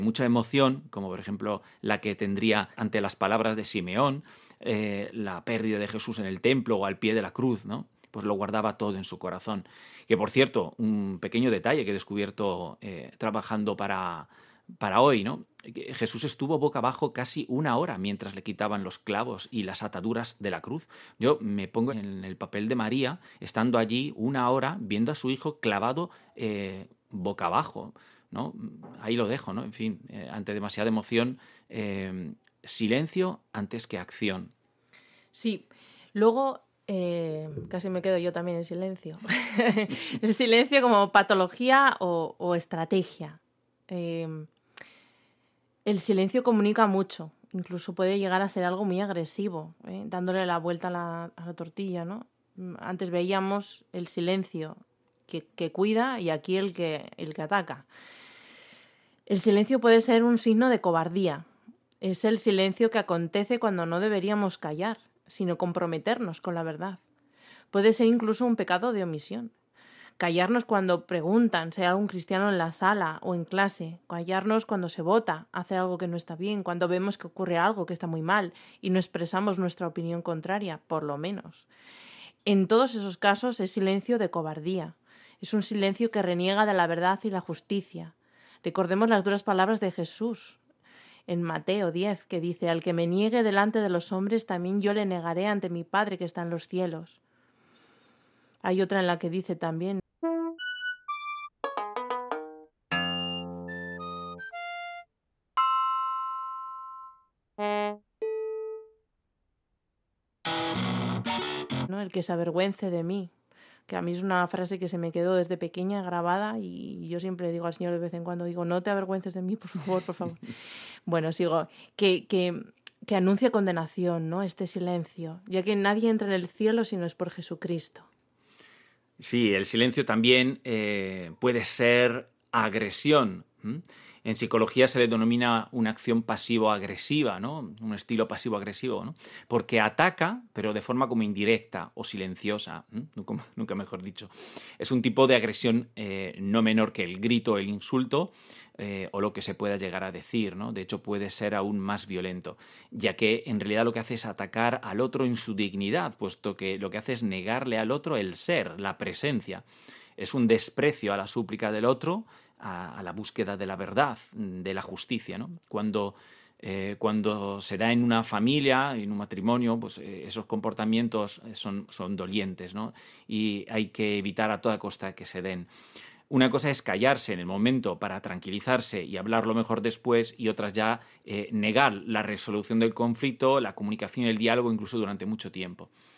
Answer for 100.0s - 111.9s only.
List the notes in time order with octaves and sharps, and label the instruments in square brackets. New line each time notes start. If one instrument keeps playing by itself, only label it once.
[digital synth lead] E4
F#6
D6
[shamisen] C#5
G#3
B3
B3
D#3
[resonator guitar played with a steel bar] F2 [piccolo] F7
[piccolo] A6
D#6
G6
F5
[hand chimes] C6 E6
[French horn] G#3
[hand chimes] A4
[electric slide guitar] E4 B4 D#5 G5 G#5
A#2 F#3 A#3 B3 F#4
A#3 D5 F#5 A#5
F#4 A4
C3 A3 C4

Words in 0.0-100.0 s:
mucha emoción, como por ejemplo la que tendría ante las palabras de Simeón, eh, la pérdida de Jesús en el templo o al pie de la cruz, ¿no? pues lo guardaba todo en su corazón. Que por cierto, un pequeño detalle que he descubierto eh, trabajando para, para hoy, ¿no? Jesús estuvo boca abajo casi una hora mientras le quitaban los clavos y las ataduras de la cruz. Yo me pongo en el papel de María, estando allí una hora viendo a su hijo clavado eh, boca abajo. ¿no? Ahí lo dejo, ¿no? En fin, eh, ante demasiada emoción, eh, silencio antes que acción. Sí, luego casi me quedo yo también en silencio. el silencio como patología o, estrategia. El silencio comunica mucho, incluso puede llegar a ser algo muy agresivo, ¿eh? dándole la vuelta a la, tortilla, ¿no? Antes veíamos el silencio que, que, cuida y aquí el que, el que ataca. El silencio puede ser un signo de cobardía. Es el silencio que acontece cuando no deberíamos callar, sino comprometernos con la verdad. Puede ser incluso un pecado de omisión callarnos cuando preguntan si hay algún cristiano en la sala o en clase, callarnos cuando se vota, hacer algo que no está bien, cuando vemos que ocurre algo que está muy mal y no expresamos nuestra opinión contraria, por lo menos. En todos esos casos es silencio de cobardía, es un silencio que reniega de la verdad y la justicia. Recordemos las duras palabras de Jesús en Mateo 10, que dice, Al que me niegue delante de los hombres, también yo le negaré ante mi Padre que está en los cielos. Hay otra en la que dice también,